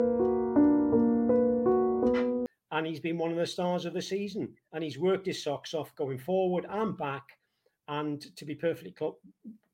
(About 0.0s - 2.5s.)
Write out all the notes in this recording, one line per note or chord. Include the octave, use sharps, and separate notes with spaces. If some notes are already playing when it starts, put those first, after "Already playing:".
Already playing: A#3 B4
F#4
D4
A#3
B4
F#4
B3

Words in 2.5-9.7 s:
And he's been one of the stars of the season. And he's worked his socks off going forward and back. And to be perfectly cl-